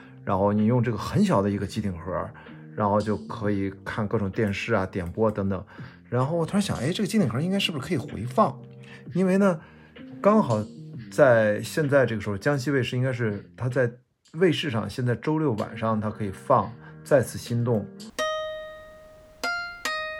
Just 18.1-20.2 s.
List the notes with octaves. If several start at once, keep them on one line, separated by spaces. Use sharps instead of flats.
D#5
F5
D#5